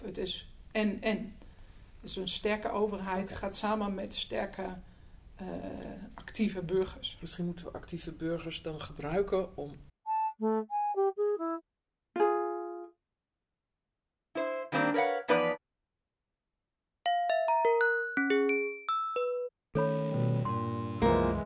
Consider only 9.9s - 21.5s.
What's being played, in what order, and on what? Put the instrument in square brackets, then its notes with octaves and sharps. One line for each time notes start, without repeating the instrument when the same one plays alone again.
[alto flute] A5
A3
G#5
G4
G#4
E4
[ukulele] F4 G#4
[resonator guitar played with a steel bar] E4 C5
D#3 G3 A#3 C4 D4 C5
A#4 B4 C#5 F5 F#5
E2 F3 B3 D#4 B4 D5
[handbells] F5
E5
A#5
A#4
F#6
C#4
G#4
D7
E6
B4
[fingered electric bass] D#3 A3 C#4 [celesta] A4 C#5 B5
[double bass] B2 G3
[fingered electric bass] G2 [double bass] A#2 [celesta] C6
[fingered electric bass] C2 F#2 [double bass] E3 G#3 [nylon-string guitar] F3 A#3